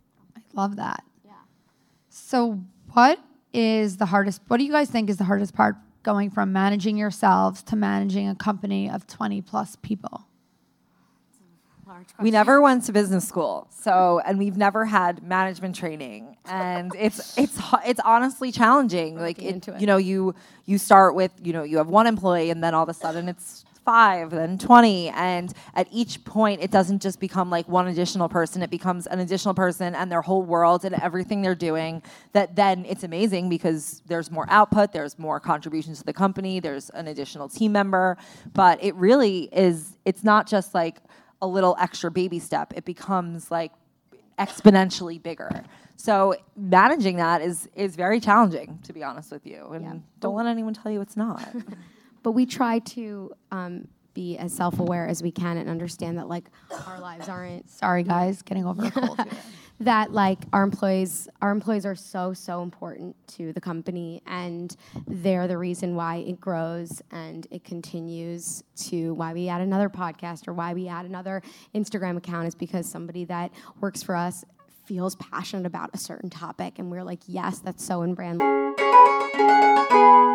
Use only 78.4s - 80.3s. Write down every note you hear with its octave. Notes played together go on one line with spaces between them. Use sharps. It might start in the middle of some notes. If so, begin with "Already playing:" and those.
Already playing: C#4 G#4 C#5
C#4 G#4 C#5
B4
C#5
C#5
C#4
G#4
F#5
F#5
C#5
B3 E4 G#4 B4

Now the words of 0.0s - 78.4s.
I love that. Yeah. So, what is the hardest? What do you guys think is the hardest part going from managing yourselves to managing a company of 20 plus people? We never went to business school, so and we've never had management training, and it's it's it's honestly challenging. Like it, it. you know, you you start with you know you have one employee, and then all of a sudden it's five, then twenty, and at each point it doesn't just become like one additional person; it becomes an additional person and their whole world and everything they're doing. That then it's amazing because there's more output, there's more contributions to the company, there's an additional team member, but it really is. It's not just like a little extra baby step, it becomes like exponentially bigger. So managing that is is very challenging, to be honest with you. And Yeah. don't let anyone tell you it's not. but we try to um, be as self-aware as we can and understand that like our lives aren't Sorry, guys, getting over a cold. that like our employees our employees are so so important to the company and they're the reason why it grows and it continues to why we add another podcast or why we add another Instagram account is because somebody that works for us feels passionate about a certain topic and we're like yes that's so in brand.